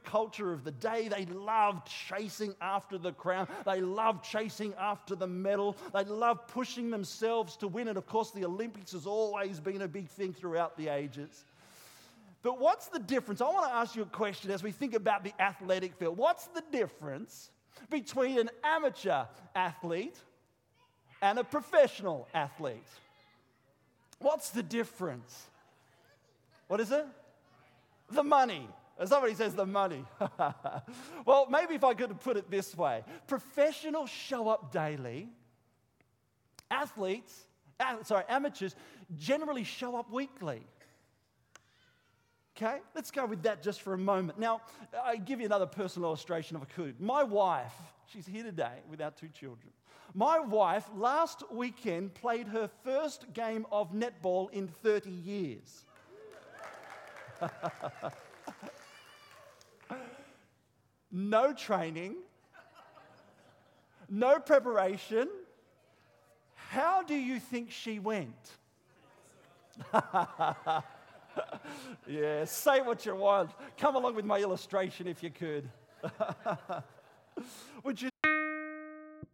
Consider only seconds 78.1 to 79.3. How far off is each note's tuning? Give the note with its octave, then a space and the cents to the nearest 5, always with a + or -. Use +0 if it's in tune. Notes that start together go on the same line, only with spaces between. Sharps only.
D#4 -15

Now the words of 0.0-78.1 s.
culture of the day. They loved chasing after the crown, they loved chasing after the medal, they loved pushing themselves to win. And of course, the Olympics has always been a big thing throughout the ages. But what's the difference? I want to ask you a question as we think about the athletic field. What's the difference between an amateur athlete? And a professional athlete. What's the difference? What is it? The money. Somebody says the money. well, maybe if I could put it this way professionals show up daily, athletes, sorry, amateurs generally show up weekly. Okay, let's go with that just for a moment. Now, I give you another personal illustration if I could. My wife, she's here today with our two children. My wife last weekend played her first game of netball in 30 years. no training, no preparation. How do you think she went? yeah, say what you want. Come along with my illustration if you could. Would you